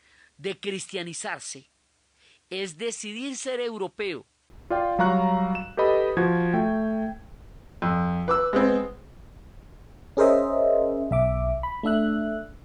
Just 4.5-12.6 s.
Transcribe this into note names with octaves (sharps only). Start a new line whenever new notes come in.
F4 D5 F5 G5
F#3 G3 F5 A#5 C#6 F#6
E7
G4 A4 B4 D#5 B5
F3 F#4 G#6
A3 G5
F2
B4 D6 E6
G#3 B3 C4
C#4 G#4 A#4 C5 D#5 E5
B1 E5 D6
B5
A3 D4 E5 F#6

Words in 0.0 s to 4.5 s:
de cristianizarse es decidir ser europeo,